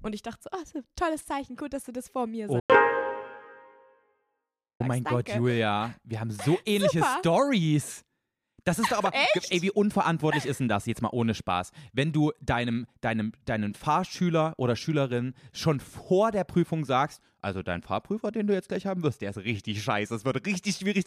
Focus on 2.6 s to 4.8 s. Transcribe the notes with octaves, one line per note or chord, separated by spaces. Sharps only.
G#4 A#4 C5